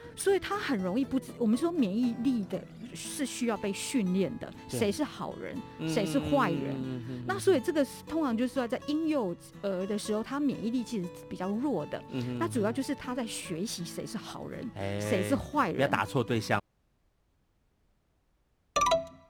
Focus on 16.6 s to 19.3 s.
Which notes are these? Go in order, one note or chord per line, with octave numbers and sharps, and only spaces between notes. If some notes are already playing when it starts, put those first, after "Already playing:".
D5
D6
B5
E5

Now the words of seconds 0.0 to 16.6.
所以他很容易不，我们说免疫力的是需要被训练的，谁是好人，谁是坏人，那所以。这个通常就是说，在婴幼儿的时候，他免疫力其实比较弱的。嗯，那主要就是他在学习谁是好人，谁是坏人，不要打错对象。